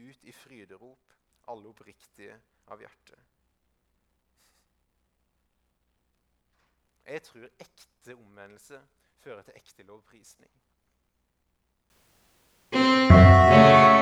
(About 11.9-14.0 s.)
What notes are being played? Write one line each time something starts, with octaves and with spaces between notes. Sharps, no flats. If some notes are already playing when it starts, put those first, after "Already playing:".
C4
F#2 F#4 E5
C#3 A3